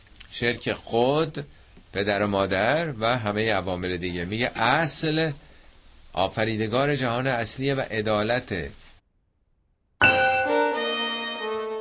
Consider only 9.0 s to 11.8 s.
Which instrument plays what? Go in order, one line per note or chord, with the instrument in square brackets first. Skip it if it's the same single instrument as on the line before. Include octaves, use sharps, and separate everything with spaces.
[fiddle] C5 G5 [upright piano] F#6 E7
[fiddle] D4 A#4
A#3 D#5
A3